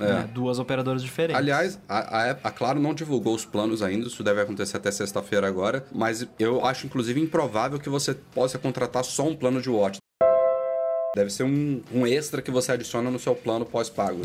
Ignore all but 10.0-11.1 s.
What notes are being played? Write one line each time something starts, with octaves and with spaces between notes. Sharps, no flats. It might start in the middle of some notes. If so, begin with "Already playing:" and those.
C5 E5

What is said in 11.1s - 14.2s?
deve ser um, um extra que você adiciona no seu plano pós-pago.